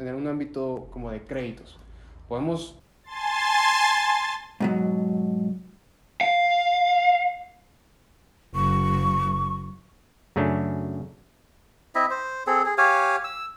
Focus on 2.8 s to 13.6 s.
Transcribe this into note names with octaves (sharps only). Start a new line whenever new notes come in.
G#5 A5 C6 A6
G#2 B2 F#3
F5
F#1 C#6
F#2 C#3 A3 C#4 D4
C4 E4 D#5 E5
C5
C4 G#4 A4
G#4
G4 C#5 F5 G#5
E6